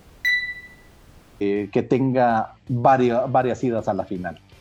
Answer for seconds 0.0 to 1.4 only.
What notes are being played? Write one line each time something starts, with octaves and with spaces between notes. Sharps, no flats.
B6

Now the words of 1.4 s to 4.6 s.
que tenga varias, varias idas a la final.